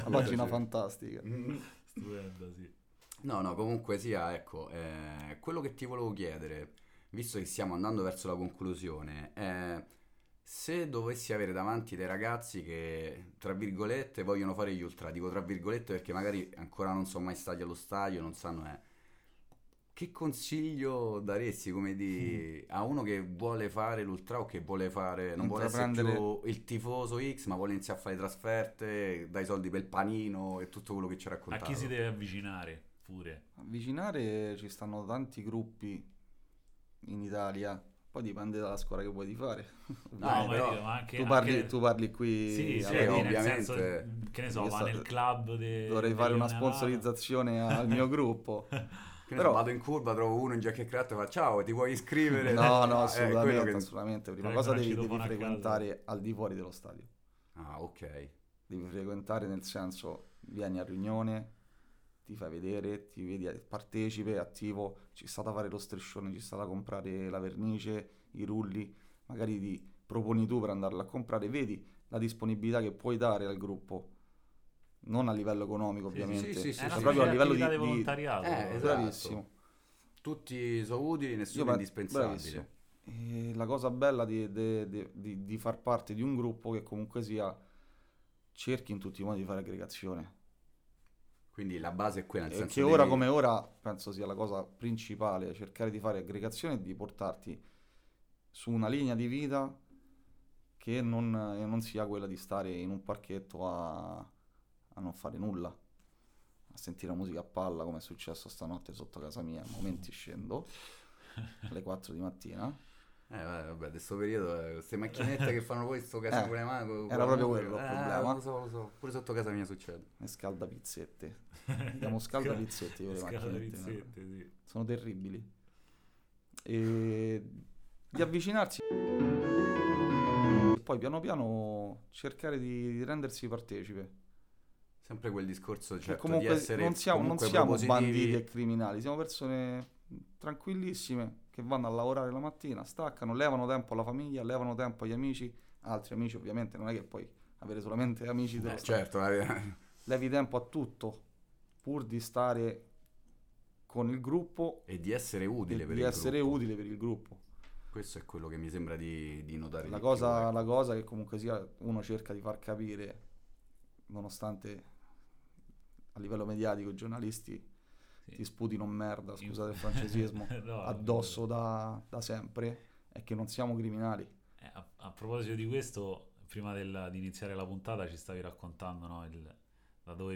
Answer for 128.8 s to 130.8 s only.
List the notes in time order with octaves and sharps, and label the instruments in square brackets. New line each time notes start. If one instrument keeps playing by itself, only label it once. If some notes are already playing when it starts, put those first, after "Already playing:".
Already playing: [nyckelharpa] A4
[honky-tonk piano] F#3
B3
C#3
D3
[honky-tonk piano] E3 [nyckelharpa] C#5
[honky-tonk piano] F#3
[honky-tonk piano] E3 [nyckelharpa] B4
[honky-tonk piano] E3
D3
[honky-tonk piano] C#3 [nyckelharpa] B4
[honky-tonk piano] B2
[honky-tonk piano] A2 [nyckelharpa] C#5
[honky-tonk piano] G#2
A2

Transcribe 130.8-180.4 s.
e poi piano piano cercare di, di rendersi partecipe. Sempre quel discorso, Che certo, comunque di essere non siamo, non siamo banditi e criminali, siamo persone tranquillissime che vanno a lavorare la mattina, staccano, levano tempo alla famiglia, levano tempo agli amici, altri amici ovviamente, non è che puoi avere solamente amici dello Eh, stadio. certo, la- levi tempo a tutto pur di stare con il gruppo e di essere utile per di il essere gruppo. utile per il gruppo. Questo è quello che mi sembra di, di notare La di cosa, più, ecco. la cosa che comunque sia uno cerca di far capire, nonostante a livello mediatico i giornalisti Sì. ti sputino merda, scusate il francesismo, No, addosso da, da sempre, è che non siamo criminali. Eh, a, a proposito di questo, prima del- di iniziare la puntata ci stavi raccontando no, il- da dove